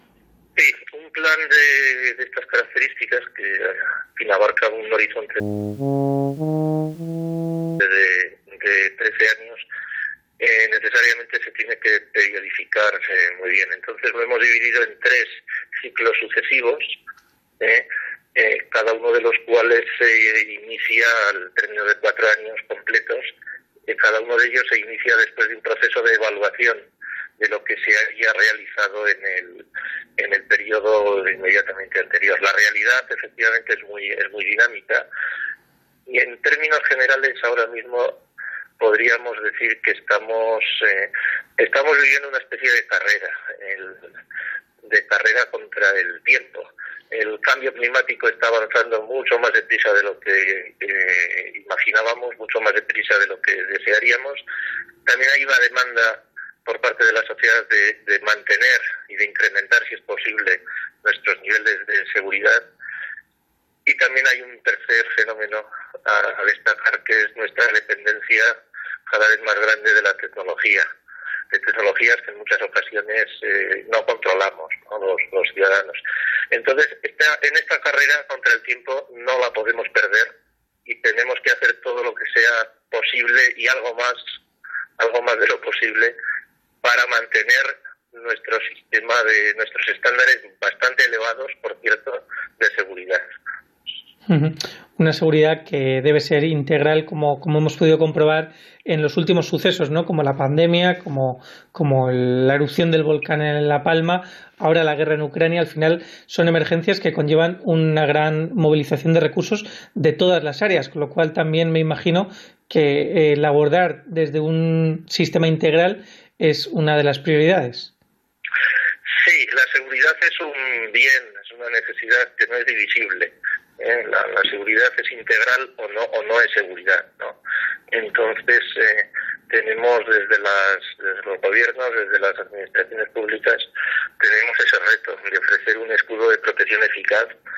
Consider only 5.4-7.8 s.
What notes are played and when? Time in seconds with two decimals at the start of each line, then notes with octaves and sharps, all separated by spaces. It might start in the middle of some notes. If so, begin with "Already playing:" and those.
Already playing: G#2
5.78 C#3
6.38 D#3
6.97 E3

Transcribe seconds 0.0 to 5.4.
Sí, un plan de, estas características que, abarca un horizonte